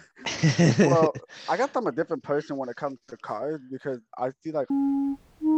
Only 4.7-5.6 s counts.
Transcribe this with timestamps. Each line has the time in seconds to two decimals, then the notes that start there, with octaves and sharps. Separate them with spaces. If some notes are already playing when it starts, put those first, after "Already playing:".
Already playing: C#4
5.42 D#4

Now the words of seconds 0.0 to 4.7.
well, I guess I'm a different person when it comes to cars because I see like